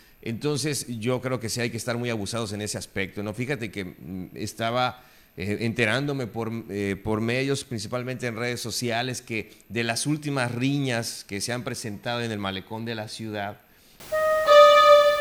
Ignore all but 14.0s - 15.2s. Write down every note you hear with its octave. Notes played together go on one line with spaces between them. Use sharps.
D#5
D5 D#6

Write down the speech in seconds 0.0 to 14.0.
Entonces, yo creo que sí hay que estar muy abusados en ese aspecto, ¿no? Fíjate que mm, estaba eh, enterándome por, eh, por medios, principalmente en redes sociales, que de las últimas riñas que se han presentado en el malecón de la ciudad